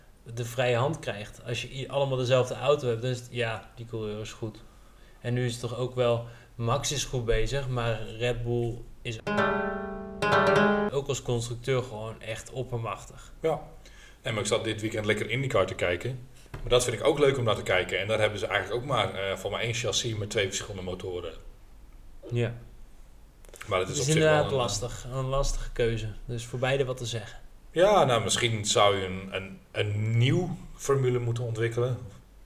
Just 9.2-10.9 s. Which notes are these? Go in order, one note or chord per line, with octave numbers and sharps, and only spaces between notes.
G#3
G3 A3
G#3
G3 A3
G3
G#3